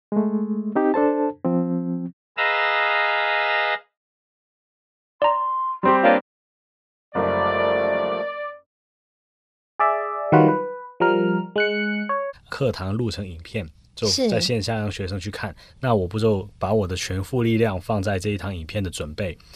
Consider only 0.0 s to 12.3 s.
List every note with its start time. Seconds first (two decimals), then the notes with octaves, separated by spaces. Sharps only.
0.12 G#3 A3
0.75 C4 D#4 G4
0.94 D4 A4 C5 A5
1.44 F3 C4
2.37 G#4 B4 D#5 F5 A#5 E6
5.22 D5 A#5 C6
5.83 G3 C4 G4 C6
6.03 A#3 D4 F4 C#5
7.15 F#1 F3 G3 A3 D5
9.79 G#4 D5 E5
10.32 D#3 F#3 G3 F4 F#4 B4
10.48 B4
11.00 F3 G3 A#4 F6
11.56 G#3 F#6 C#7
12.09 C#5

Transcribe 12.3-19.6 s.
课堂录成影片？就在线下让学生去看，那我不就把我的全副力量放在这一堂影片的准备，